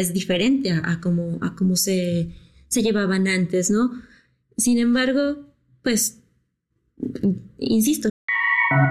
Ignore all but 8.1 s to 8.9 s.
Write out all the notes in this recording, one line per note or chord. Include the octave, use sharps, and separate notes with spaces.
A#5 B5 C#6
C#3 E5 F#5